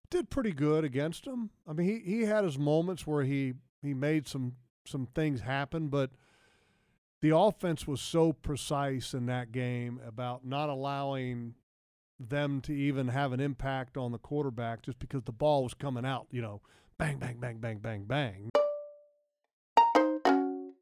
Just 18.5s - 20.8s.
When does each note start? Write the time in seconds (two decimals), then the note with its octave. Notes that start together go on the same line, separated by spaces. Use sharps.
18.55 D5
19.77 A#5
19.95 D#4 C5
20.25 C#4 D#4 F#4